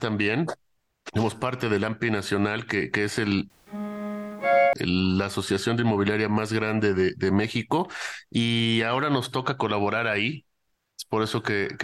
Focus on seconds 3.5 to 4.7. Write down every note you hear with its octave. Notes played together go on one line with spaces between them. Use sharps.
G#3
C#5 F5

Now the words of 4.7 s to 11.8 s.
la asociación de inmobiliaria más grande de, de, México, y ahora nos toca colaborar ahí. Por eso que,